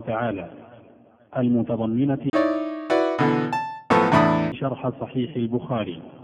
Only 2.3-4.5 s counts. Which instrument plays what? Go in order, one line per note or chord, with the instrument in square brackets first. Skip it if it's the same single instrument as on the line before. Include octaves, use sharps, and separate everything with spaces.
[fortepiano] D#4 E4 C#5 D5
E4 F#4 B4 D5
B2 D3 E3
A5
B1 A2 F3 B3 A4 C#6
E2 A2 D4 E4 B5 D#6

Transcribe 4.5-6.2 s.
شرح صحيح البخاري.